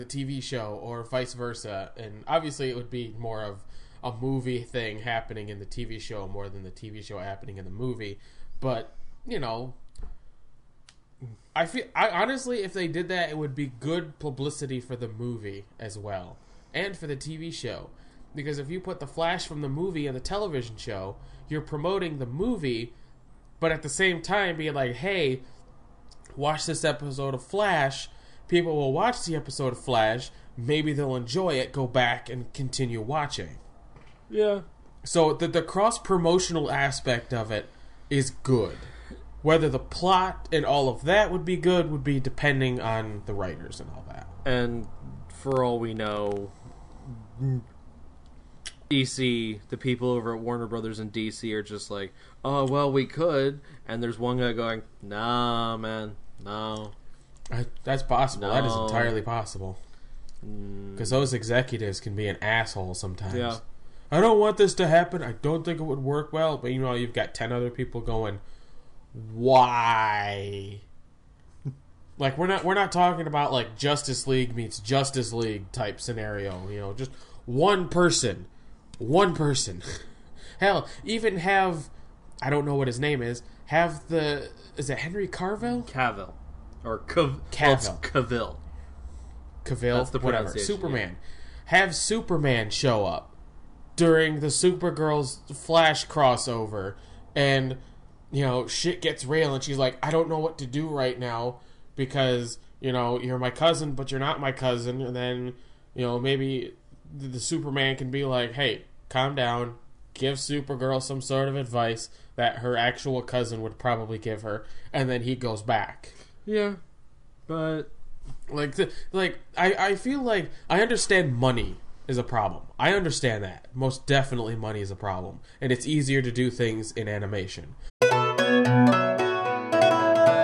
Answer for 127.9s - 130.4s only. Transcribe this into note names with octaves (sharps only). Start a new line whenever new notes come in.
B4
B2 A4
B3 C#5
B2
D5
F#3 E5
A2 F#4
B3
A2 E4
F#4
E4
F#3
E4
E3 D4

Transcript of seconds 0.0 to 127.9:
the TV show, or vice versa. And obviously, it would be more of a movie thing happening in the TV show more than the TV show happening in the movie. But you know, I feel I honestly, if they did that, it would be good publicity for the movie as well, and for the TV show. Because if you put the Flash from the movie in the television show, you're promoting the movie, but at the same time being like, "Hey, watch this episode of Flash." People will watch the episode of Flash. Maybe they'll enjoy it. Go back and continue watching. Yeah. So the the cross promotional aspect of it is good. Whether the plot and all of that would be good would be depending on the writers and all that. And for all we know, DC, the people over at Warner Brothers and DC are just like, oh, well, we could. And there's one guy going, nah, man, no. I, that's possible. That is entirely possible. Mm. Because those executives can be an asshole sometimes. Yeah. I don't want this to happen. I don't think it would work well. But you know, you've got ten other people going, why? like we're not we're not talking about like Justice League meets Justice League type scenario. You know, just one person, one person. Hell, even have I don't know what his name is. Have the is it Henry Carville? Cavill. Or Cav- Cavill. Cavill. Cavill, That's the whatever, Superman. Have Superman show up during the Supergirl's Flash crossover, and you know shit gets real, and she's like, I don't know what to do right now because you know you're my cousin, but you're not my cousin, and then you know maybe the, the Superman can be like, hey, calm down. Give Supergirl some sort of advice that her actual cousin would probably give her, and then he goes back. Yeah, but Like, th- like I, I feel like I understand money is a problem. I understand that. Most definitely money is a problem. And it's easier to do things in animation.